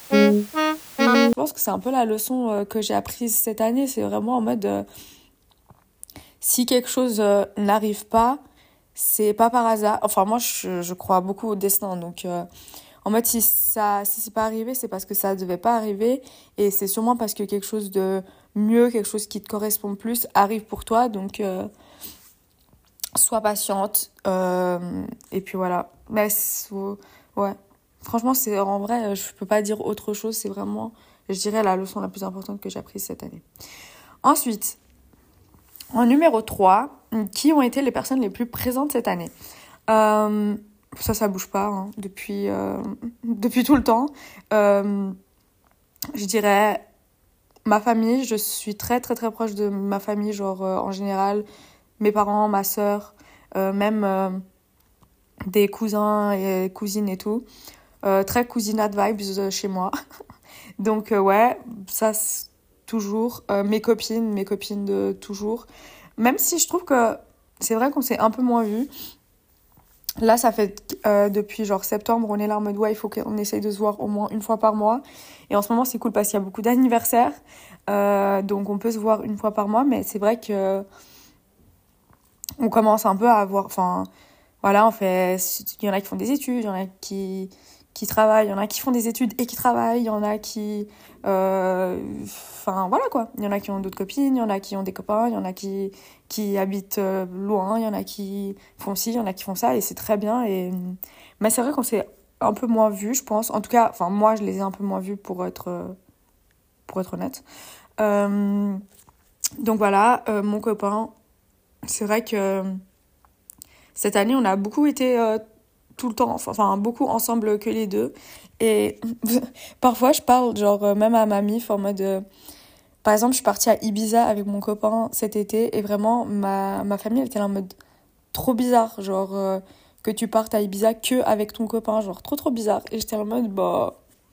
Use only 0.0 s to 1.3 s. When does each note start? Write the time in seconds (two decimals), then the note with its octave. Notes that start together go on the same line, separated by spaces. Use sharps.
0.12 G#3 C#4
0.56 D#4
0.99 A#3 C#4
1.07 B3
1.14 C#4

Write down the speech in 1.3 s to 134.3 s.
pense que c'est un peu la leçon euh, que j'ai apprise cette année c'est vraiment en mode euh, si quelque chose euh, n'arrive pas c'est pas par hasard enfin moi je, crois beaucoup au destin donc en mode si ça si c'est pas arrivé c'est parce que ça devait pas arriver et c'est sûrement parce que quelque chose de mieux quelque chose qui te correspond plus arrive pour toi donc sois patiente. Euh, et puis voilà. Mais ouais. Franchement, c'est en vrai, je peux pas dire autre chose. C'est vraiment je dirais, la leçon la plus importante que j'ai apprise cette année. Ensuite, en numéro 3, qui ont été les personnes les plus présentes cette année? Euh, Ça, ça bouge pas hein, depuis, euh, depuis tout le temps. Euh, je dirais ma famille, je suis très très très proche de ma famille, genre en général, mes parents, ma soeur, même des cousins et cousines et tout. très cousinade vibes chez moi. Donc ouais, ça toujours. mes copines, mes copines de toujours. Même si je trouve que c'est vrai qu'on s'est un peu moins vu. Là, ça fait euh, depuis genre septembre, on est là en mode ouais, il faut qu'on essaye de se voir au moins une fois par mois. Et en ce moment, c'est cool parce qu'il y a beaucoup d'anniversaires. Euh, donc on peut se voir une fois par mois, mais c'est vrai que on commence un peu à avoir. Enfin, voilà, on fait. Il y en a qui font des études, il y en a qui qui travaillent, il y en a qui font des études et qui travaillent, il y en a qui... Euh, enfin, voilà quoi. Il y en a qui ont d'autres copines, il y en a qui ont des copains, il y en a qui, qui habitent euh, loin, il y en a qui font ci, il y en a qui font ça, et c'est très bien. Et... Mais c'est vrai qu'on s'est un peu moins vus, je pense. En tout cas, enfin, moi, je les ai un peu moins vus pour être, pour être honnête. Euh, donc voilà, mon copain, c'est vrai que cette année, on a beaucoup été tout le temps, enfin beaucoup ensemble que les deux. Et parfois je parle genre euh, même à ma mif en mode... Euh, par exemple, je suis partie à Ibiza avec mon copain cet été et vraiment ma, ma famille était là en mode trop bizarre, genre euh, que tu partes à Ibiza que avec ton copain, genre trop trop bizarre. Et j'étais en mode bah